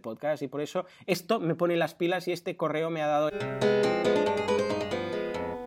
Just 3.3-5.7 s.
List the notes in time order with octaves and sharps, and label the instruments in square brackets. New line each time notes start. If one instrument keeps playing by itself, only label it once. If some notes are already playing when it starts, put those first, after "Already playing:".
Already playing: [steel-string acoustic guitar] G3 G#3
C3
G#3 B3
F3 C4
G#3 B3
D4
G2 D4
G#4
G#3 B4
C5
G2 D#4
G#3
F3 B3
G#3
F2